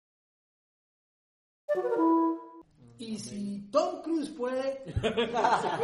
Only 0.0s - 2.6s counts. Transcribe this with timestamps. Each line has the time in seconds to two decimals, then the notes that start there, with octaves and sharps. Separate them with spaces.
1.69 D5
1.76 F#4
1.83 B4
1.90 A#4
1.97 E4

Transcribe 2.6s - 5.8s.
Y si Tom Cruise puede,